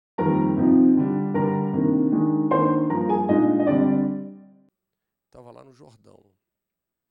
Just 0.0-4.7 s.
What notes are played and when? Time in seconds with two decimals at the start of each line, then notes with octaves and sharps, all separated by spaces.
0.18 F2 D#3 G3 A#3 A#4 A#5
0.57 C3 F3 C4 D#4
0.96 D3 G3 D4
1.34 D3 G3 D4 A#4 A#5
1.73 C3 D#3 A#3 D4
2.12 D#3 G#3 D4
2.51 D#3 A#3 D4 C5 C6
2.89 G2 F3 A#3 A#4 A#5
3.09 G#4 G#5
3.28 A#2 G#3 D4 D#4 D#5
3.59 D#5
3.67 D3 G3 C4 D4 D5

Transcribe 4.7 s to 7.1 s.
Estava lá no Jordão.